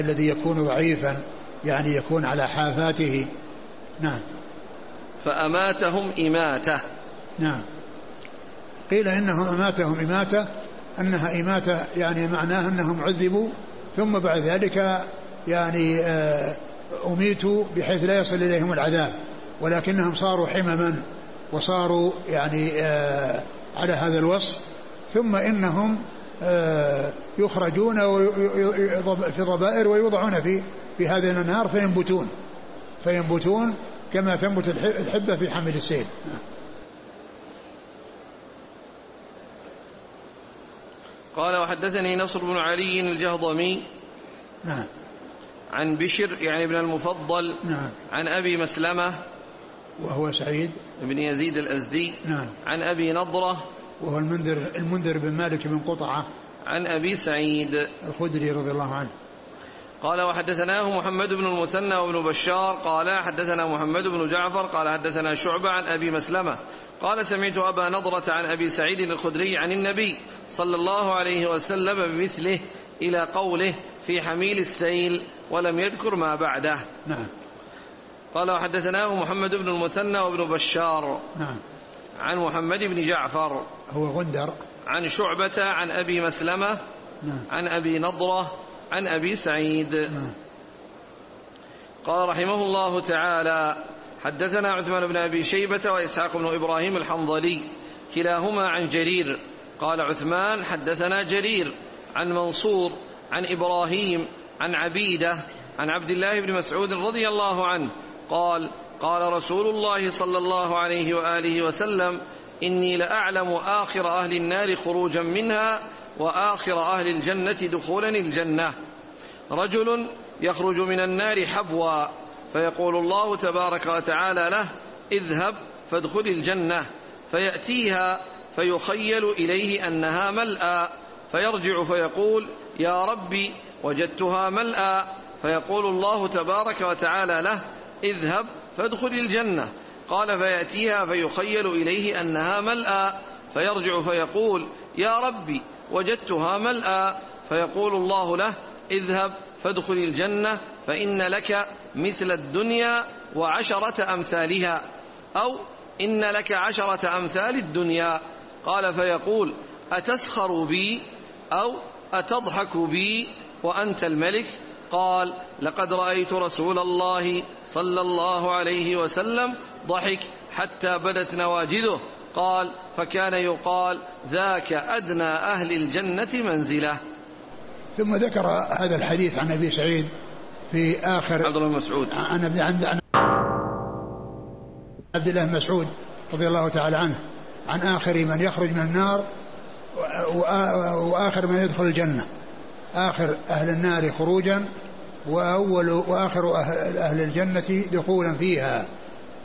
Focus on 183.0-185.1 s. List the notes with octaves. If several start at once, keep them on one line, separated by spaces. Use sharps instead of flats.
B1 A2 C3 D#3 G3 G#3